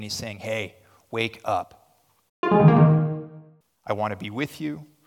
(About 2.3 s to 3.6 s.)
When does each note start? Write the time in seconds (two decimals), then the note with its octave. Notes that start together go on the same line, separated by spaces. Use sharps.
2.43 F4
2.51 G#3
2.60 D#3
2.68 A#3
2.76 D#3